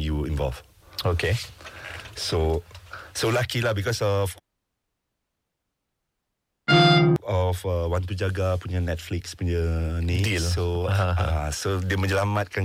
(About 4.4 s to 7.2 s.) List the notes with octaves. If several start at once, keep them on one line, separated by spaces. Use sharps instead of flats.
C#2 D#3 F3 F5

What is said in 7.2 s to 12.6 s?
of uh, Want to Jaga punya Netflix punya ni. Deal. So Aha. uh, so dia menyelamatkan